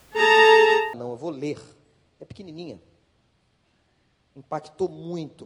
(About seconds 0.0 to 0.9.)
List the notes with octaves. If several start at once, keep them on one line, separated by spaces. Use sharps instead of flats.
G#4 A4 A5 A#5